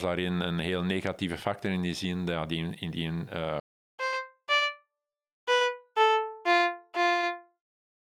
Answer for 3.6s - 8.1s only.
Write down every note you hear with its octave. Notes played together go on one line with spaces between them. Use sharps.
C5
D5
B4
A4
F4
F4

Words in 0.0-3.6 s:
daarin een heel negatieve factor en je zien dat die, in die uh,